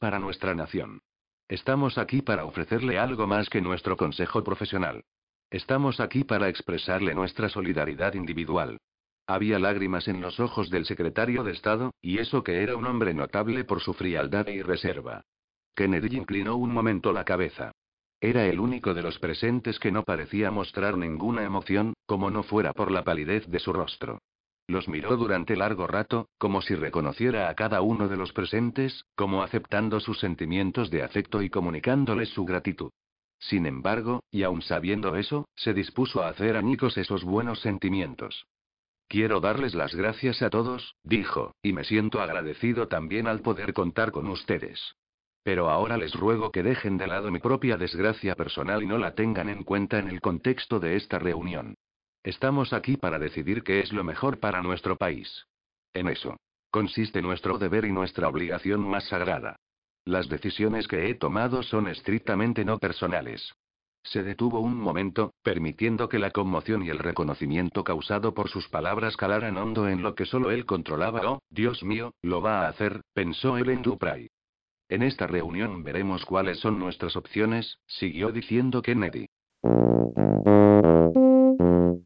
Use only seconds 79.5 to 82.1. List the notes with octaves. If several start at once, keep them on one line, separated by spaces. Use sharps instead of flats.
A#1
G#1
G#2
E2
C4
F2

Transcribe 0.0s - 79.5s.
para nuestra nación. Estamos aquí para ofrecerle algo más que nuestro consejo profesional. Estamos aquí para expresarle nuestra solidaridad individual. Había lágrimas en los ojos del secretario de Estado, y eso que era un hombre notable por su frialdad y reserva. Kennedy inclinó un momento la cabeza. Era el único de los presentes que no parecía mostrar ninguna emoción, como no fuera por la palidez de su rostro. Los miró durante largo rato, como si reconociera a cada uno de los presentes, como aceptando sus sentimientos de afecto y comunicándoles su gratitud. Sin embargo, y aun sabiendo eso, se dispuso a hacer añicos esos buenos sentimientos. Quiero darles las gracias a todos, dijo, y me siento agradecido también al poder contar con ustedes. Pero ahora les ruego que dejen de lado mi propia desgracia personal y no la tengan en cuenta en el contexto de esta reunión. Estamos aquí para decidir qué es lo mejor para nuestro país. En eso consiste nuestro deber y nuestra obligación más sagrada. Las decisiones que he tomado son estrictamente no personales. Se detuvo un momento, permitiendo que la conmoción y el reconocimiento causado por sus palabras calaran hondo en lo que solo él controlaba. Oh, Dios mío, lo va a hacer, pensó Ellen Dupray. En esta reunión veremos cuáles son nuestras opciones, siguió diciendo Kennedy.